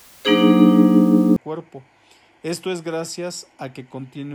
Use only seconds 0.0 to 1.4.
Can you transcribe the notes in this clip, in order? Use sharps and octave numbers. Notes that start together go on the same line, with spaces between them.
F#3 A#3 D4 D#4 G#4 C5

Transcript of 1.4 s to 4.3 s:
cuerpo. Esto es gracias a que contiene